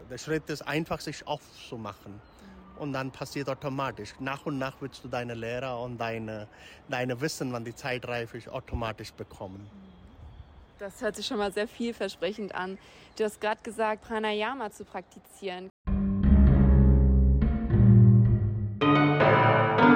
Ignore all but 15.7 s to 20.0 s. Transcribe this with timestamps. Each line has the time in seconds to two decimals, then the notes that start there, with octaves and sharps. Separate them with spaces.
15.87 G2
16.23 C#2 G3
16.47 C2 C#3
17.41 A#3
17.70 G2 A#2
18.25 G#2
18.81 D3 D#5
18.95 F#5
19.20 A#1 A2 G3
19.78 A#3 B3 D4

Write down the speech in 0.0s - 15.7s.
Der Schritt ist einfach, sich aufzumachen. Und dann passiert automatisch. Nach und nach willst du deine Lehrer und deine, deine Wissen, wann die Zeit reif ist, automatisch bekommen. Das hört sich schon mal sehr vielversprechend an. Du hast gerade gesagt, Pranayama zu praktizieren.